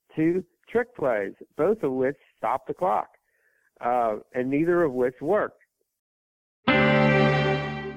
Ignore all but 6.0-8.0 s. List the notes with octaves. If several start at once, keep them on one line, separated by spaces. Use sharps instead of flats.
D2 A3 C4 D4 G4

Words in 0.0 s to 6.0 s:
two trick plays, both of which stop the clock, uh, and neither of which worked.